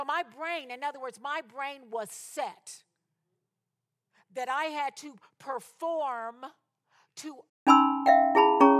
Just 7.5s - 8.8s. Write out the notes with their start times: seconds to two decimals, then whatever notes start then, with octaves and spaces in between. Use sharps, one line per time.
7.67 C#4 D#4 G#5 B5 C6 E6
8.06 E5 F5 G5
8.35 E4 G#4 A5 B5
8.60 C#4 G#4 C#5 A#5 C#6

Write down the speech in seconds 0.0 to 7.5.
my brain, in other words, my brain was set that I had to perform to